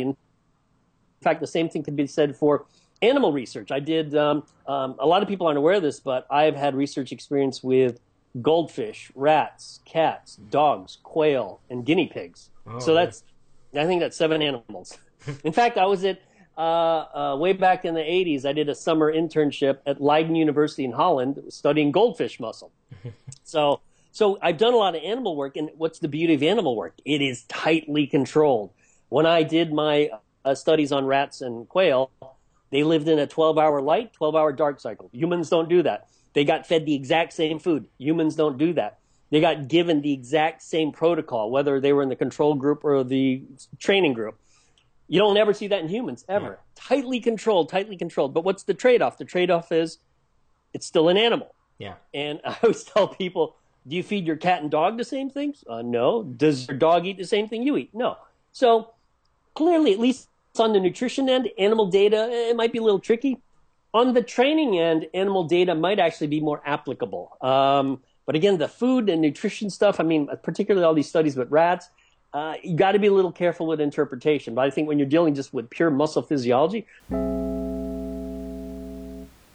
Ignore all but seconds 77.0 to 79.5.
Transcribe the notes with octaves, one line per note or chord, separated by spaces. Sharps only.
B1 F#3 C4 G#4 E5